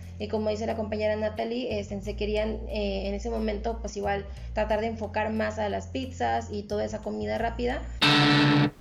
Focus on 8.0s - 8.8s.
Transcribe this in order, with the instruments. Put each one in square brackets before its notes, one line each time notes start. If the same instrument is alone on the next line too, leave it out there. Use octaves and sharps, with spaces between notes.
[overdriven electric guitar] C#2 D3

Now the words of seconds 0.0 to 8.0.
Y como dice la compañera Natalie, este, se querían eh, en ese momento pues igual tratar de enfocar más a las pizzas y toda esa comida rápida